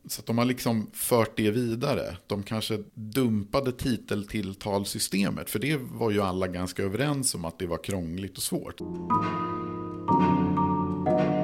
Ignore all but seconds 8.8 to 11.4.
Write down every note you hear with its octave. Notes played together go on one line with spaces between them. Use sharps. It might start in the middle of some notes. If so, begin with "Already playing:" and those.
Already playing: F2 F3 G#3 D#4 F#4
G#2 F3 A#3 B5 D#6
F#1 F2 D3 F#3 A#5 D6
A#5 D6
D3 F#3 B3 F4 D#5 F#5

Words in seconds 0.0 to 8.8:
Så de har liksom fört det vidare. De kanske dumpade titeltilltalssystemet. För det var ju alla ganska överens om att det var krångligt och svårt.